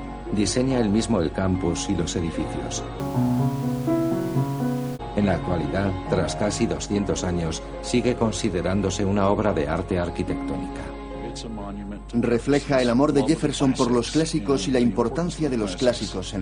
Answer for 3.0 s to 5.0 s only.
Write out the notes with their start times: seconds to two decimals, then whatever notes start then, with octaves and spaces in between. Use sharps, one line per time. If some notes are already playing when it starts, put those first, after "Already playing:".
Already playing: C#2 F#3 C#4
3.14 B2
3.39 C#3
3.63 B3
3.87 E4
4.11 F#3
4.35 C#3
4.60 B3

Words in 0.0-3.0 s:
Diseña él mismo el campus y los edificios.